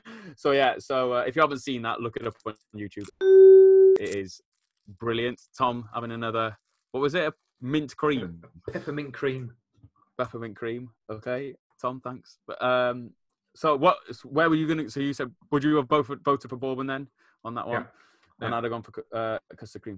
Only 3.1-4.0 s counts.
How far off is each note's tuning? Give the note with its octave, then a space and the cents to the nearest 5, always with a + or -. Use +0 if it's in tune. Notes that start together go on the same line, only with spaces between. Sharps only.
G4 -40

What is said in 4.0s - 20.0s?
It is brilliant. Tom having another. What was it? A mint cream Peppermint cream. peppermint cream. Okay, Tom, thanks. But um, so what? Where were you going to? So you said, would you have both voted for Bourbon then on that one? Yeah. And Yeah. I'd have gone for uh, custard cream.